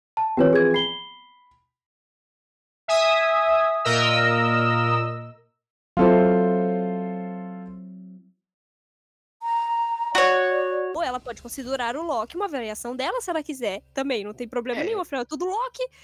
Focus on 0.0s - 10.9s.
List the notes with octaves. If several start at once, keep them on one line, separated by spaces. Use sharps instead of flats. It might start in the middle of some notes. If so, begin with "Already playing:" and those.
A5
E3 F3 C4 G4 B4 C#5
G#4 G#6
B5 C7 G7
E5 G#5 D#6
A#2 A#4 D#5 E6
F#3 C4 E4 F4 A4 C5
A#5
F#4 C#5 D5